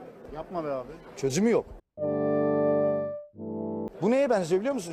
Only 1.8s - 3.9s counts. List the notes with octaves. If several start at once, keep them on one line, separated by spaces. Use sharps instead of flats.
G2 D3 A3 D5
G2 E3 A3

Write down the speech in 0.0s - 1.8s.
Yapma be abi. Çözümü yok.